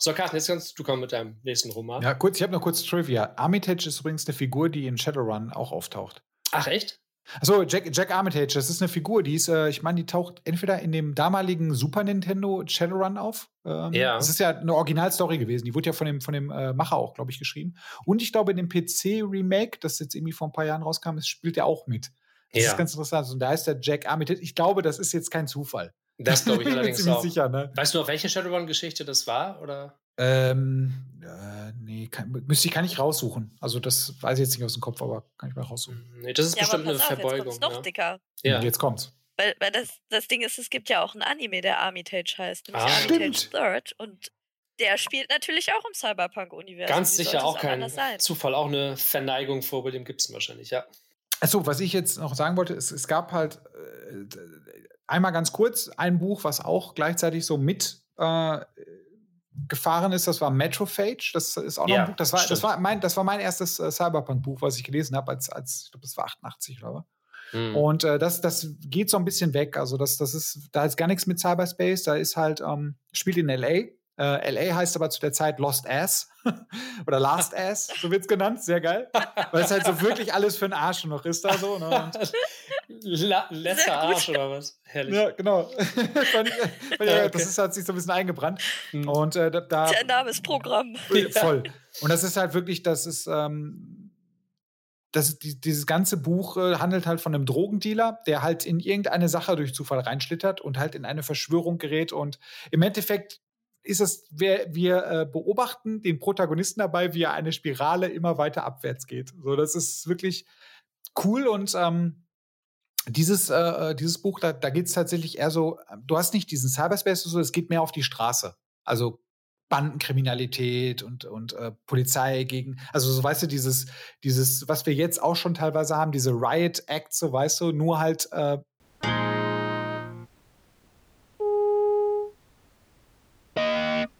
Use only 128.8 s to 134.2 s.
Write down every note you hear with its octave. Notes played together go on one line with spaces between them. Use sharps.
A#2 F3 G#3 D#4 G7
G#4
A#3 D#5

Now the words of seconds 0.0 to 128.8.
So, Carsten, jetzt kannst du kommen mit deinem nächsten Roman. Ja, kurz, ich habe noch kurz Trivia. Armitage ist übrigens eine Figur, die in Shadowrun auch auftaucht. Ach, echt? Achso, Jack, Jack Armitage, das ist eine Figur, die ist, äh, ich meine, die taucht entweder in dem damaligen Super Nintendo Shadowrun auf. Ähm, ja. Das ist ja eine Originalstory gewesen. Die wurde ja von dem, von dem äh, Macher auch, glaube ich, geschrieben. Und ich glaube, in dem PC-Remake, das jetzt irgendwie vor ein paar Jahren rauskam, das spielt er auch mit. Das ja. ist ganz interessant. Und da heißt der Jack Armitage. Ich glaube, das ist jetzt kein Zufall. Das glaube ich allerdings ziemlich auch. sicher, ne? Weißt du noch, welche Shadowrun-Geschichte das war? Oder? Ähm, äh, nee, kann, müsste ich, kann ich raussuchen. Also, das weiß ich jetzt nicht aus dem Kopf, aber kann ich mal raussuchen. Nee, das ist ja, bestimmt eine auf, Verbeugung. Jetzt kommt's noch ja. dicker. Ja. Jetzt kommt's. Weil, weil das, das Ding ist, es gibt ja auch ein Anime, der Armitage heißt, nämlich ah, Armitage stimmt. Third. Und der spielt natürlich auch im Cyberpunk-Universum. Ganz sicher auch kein Zufall, auch eine Verneigung vor dem gibt es wahrscheinlich, ja. Achso, was ich jetzt noch sagen wollte, es, es gab halt äh, einmal ganz kurz ein Buch, was auch gleichzeitig so mit äh, gefahren ist, das war Metrophage. Das ist auch noch ja, ein Buch. Das war, das war mein, das war mein erstes äh, Cyberpunk-Buch, was ich gelesen habe, als, als ich glaube, das war 88, glaube ich. Mhm. Und äh, das, das geht so ein bisschen weg. Also, das, das ist, da ist gar nichts mit Cyberspace, da ist halt, ähm, spielt in LA äh, LA heißt aber zu der Zeit Lost Ass oder Last Ass, so wird's genannt, sehr geil. Weil es halt so wirklich alles für einen Arsch noch ist da so. Ne? Letzter Arsch oder was? Herrlich. Ja, genau. ja, das ist, hat sich so ein bisschen eingebrannt. Mhm. Und äh, da, da. Der Name ist Programm. Voll. Und das ist halt wirklich, das ist. Ähm, das, die, dieses ganze Buch äh, handelt halt von einem Drogendealer, der halt in irgendeine Sache durch Zufall reinschlittert und halt in eine Verschwörung gerät und im Endeffekt ist es, wir, wir äh, beobachten den Protagonisten dabei, wie er eine Spirale immer weiter abwärts geht. So, das ist wirklich cool und ähm, dieses, äh, äh dieses Buch, da, da geht es tatsächlich eher so, du hast nicht diesen Cyberspace, so, es geht mehr auf die Straße. Also Bandenkriminalität und, und äh, Polizei gegen, also so weißt du, dieses, dieses, was wir jetzt auch schon teilweise haben, diese Riot Acts, so weißt du, nur halt äh,